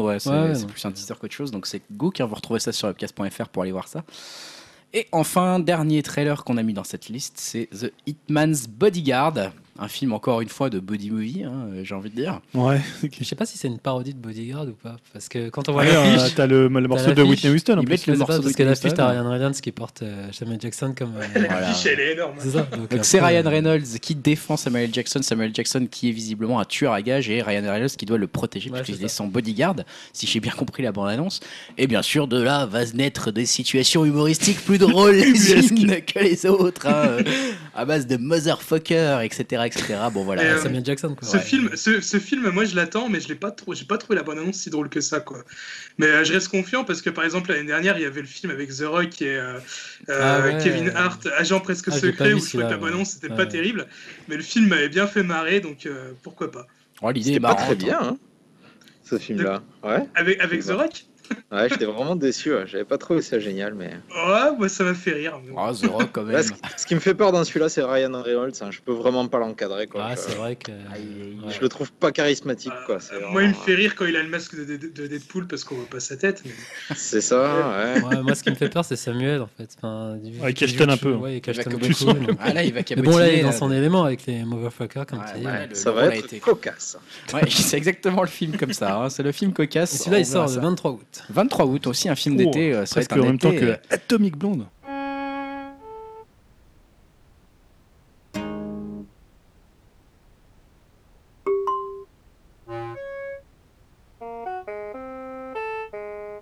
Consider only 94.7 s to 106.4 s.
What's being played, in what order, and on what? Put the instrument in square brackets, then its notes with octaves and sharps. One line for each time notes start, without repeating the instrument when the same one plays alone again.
[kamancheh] C#4 C#6
A4
[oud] D#2 G#3 D#4
[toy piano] G4
C6
[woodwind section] A#2
C#5
[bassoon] A#3
F#4
G#3
C4
A4
G#3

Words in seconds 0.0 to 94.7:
hein. ouais, c'est Ouais, ouais, plus un teaser qu'autre chose. Donc c'est Gook, hein, vous retrouvez ça sur webcast.fr pour aller voir ça. Et enfin, dernier trailer qu'on a mis dans cette liste, c'est The Hitman's Bodyguard. Un film encore une fois de body movie, hein, j'ai envie de dire. Ouais. Je sais pas si c'est une parodie de Bodyguard ou pas. Parce que quand on voit Ouais, euh, l'affiche. t'as le, le morceau de l'affiche, Whitney Houston en ils plus. mettent le morceau de parce que Whitney l'affiche, Houston. t'as Ryan Reynolds qui porte euh, Samuel Jackson comme. euh, La Voilà. fiche, elle est énorme. C'est ça. Donc c'est Ryan euh, Reynolds qui défend Samuel Jackson, Samuel Jackson qui est visiblement un tueur à gages et Ryan Reynolds qui doit le protéger Ouais, puisqu'il est ça. son bodyguard, si j'ai bien compris la bande-annonce. Et bien sûr, de là va naître des situations humoristiques plus drôles les unes que les autres, hein, à base de motherfucker, etc., etc. Bon voilà. Euh, Samuel Jackson, quoi. Ce Ouais. film, ce, ce film, moi je l'attends, mais je l'ai pas trop, j'ai pas trouvé la bonne annonce si drôle que ça, quoi. Mais euh, je reste confiant parce que par exemple l'année dernière, il y avait le film avec The Rock et euh, euh, Ah ouais. Kevin Hart, agent presque Ah, secret, où je trouvais que la bonne annonce c'était ouais. pas Ouais. terrible, mais le film m'avait bien fait marrer, donc euh, pourquoi pas. Oh, L'idée est pas très bien, hein, ce film-là. Ouais, Avec avec The Rock, ouais j'étais vraiment déçu. ouais. J'avais pas trouvé ça génial, mais. ouais, moi ça m'a fait rire. mais. Ah, The Rock quand même. Là, ce, ce qui me fait peur dans celui-là, c'est Ryan Reynolds. hein. Je peux vraiment pas l'encadrer. Quoi. Ah, je, c'est vrai que. je le trouve pas charismatique. Quoi. Euh, moi il me fait rire quand il a le masque de, de- de Deadpool parce qu'on voit pas sa tête. mais- C'est ça, ouais. Ouais, moi, ce qui me fait peur, c'est Samuel, en fait. Enfin, du- Ouais, il cachetonne un peu. Ouais, il cachetonne beaucoup. donc- Ah là, il va Mais cabotiner. bon, là, il est dans là. son élément avec les motherfuckers, comme tu dis. le- Ça va être cocasse. Ouais, c'est exactement le film comme ça. hein. C'est le film cocasse. Celui-là, il sort le ça. 23 août. 23 août aussi, un film d'été. euh, ça va Presque être un en même temps que Atomic Blonde.